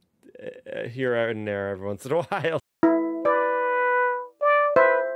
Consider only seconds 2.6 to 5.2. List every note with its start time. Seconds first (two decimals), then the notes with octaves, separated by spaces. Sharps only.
2.83 E4
3.25 B4 D5
4.41 D5
4.76 B4 C5 E5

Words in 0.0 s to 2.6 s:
uh, here and there every once in a while.